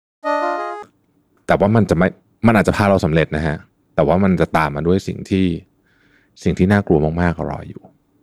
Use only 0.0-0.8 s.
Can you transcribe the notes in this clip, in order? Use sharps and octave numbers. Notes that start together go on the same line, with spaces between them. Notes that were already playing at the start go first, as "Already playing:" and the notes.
D4 D#5
F4
G#4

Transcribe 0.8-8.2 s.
แต่ว่ามันจะไม่มันอาจจะพาเราสำเร็จนะฮะแต่ว่ามันจะตามมาด้วยสิ่งที่สิ่งที่น่ากลัวมากๆรออยู่